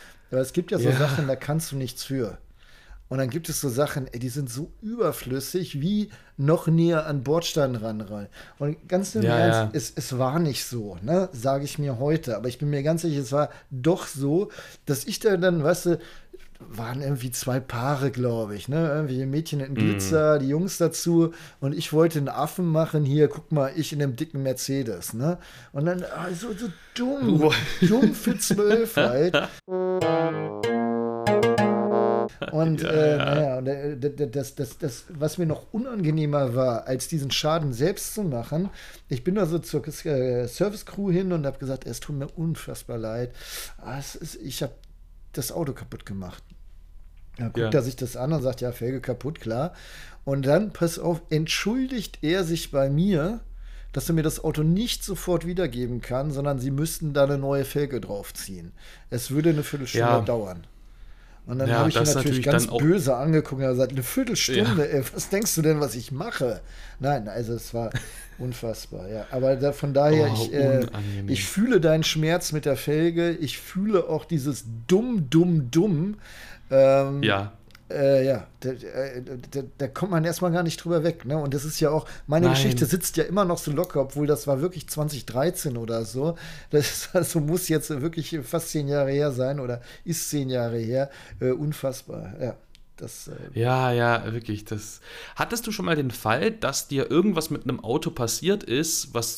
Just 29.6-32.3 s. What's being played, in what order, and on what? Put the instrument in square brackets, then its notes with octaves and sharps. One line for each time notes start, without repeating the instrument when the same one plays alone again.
[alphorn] F#3
[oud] D#3 [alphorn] E3
[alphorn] G#2
[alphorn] A#2 [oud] A#3
[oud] G#3
A#3
[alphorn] A#2 [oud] G#3
[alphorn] A#2